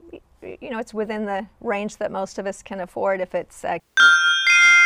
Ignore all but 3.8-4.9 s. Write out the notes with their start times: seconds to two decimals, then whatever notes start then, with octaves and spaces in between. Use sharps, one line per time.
3.97 F6 G6
4.47 C7 D#7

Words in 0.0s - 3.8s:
you know, it's within the range that most of us can afford if it's uh,